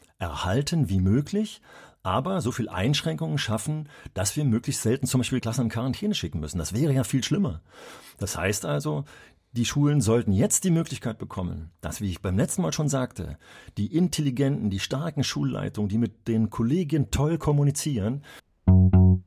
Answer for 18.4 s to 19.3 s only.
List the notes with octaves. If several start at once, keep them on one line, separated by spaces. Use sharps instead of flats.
F#2
F#2